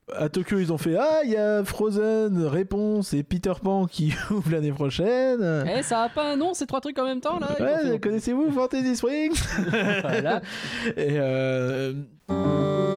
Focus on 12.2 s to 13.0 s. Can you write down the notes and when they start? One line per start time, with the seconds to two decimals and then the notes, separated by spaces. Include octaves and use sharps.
12.29 F#2 G3
12.44 D3
12.60 D3
12.75 F#3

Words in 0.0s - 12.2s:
à Tokyo, ils ont fait Ah, il y a Frozen, Réponse et Peter Pan qui ouvre l'année prochaine. Eh, ça a pas un nom, ces trois trucs en même temps là Ouais, connaissez-vous Fantasy Springs? Voilà. Et euh,